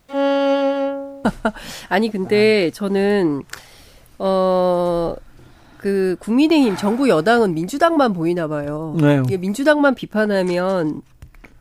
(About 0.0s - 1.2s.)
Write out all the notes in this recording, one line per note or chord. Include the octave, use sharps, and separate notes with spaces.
C#4